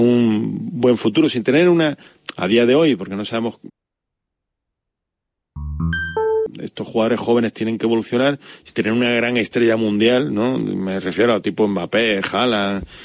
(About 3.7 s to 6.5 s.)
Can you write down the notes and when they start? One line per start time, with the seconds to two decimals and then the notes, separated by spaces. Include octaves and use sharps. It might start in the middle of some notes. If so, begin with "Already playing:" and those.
5.56 D2
5.80 E2
5.93 G6
6.17 A4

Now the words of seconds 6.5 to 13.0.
estos jugadores jóvenes tienen que evolucionar sin tener una gran estrella mundial no me refiero a tipo Mbappé Haaland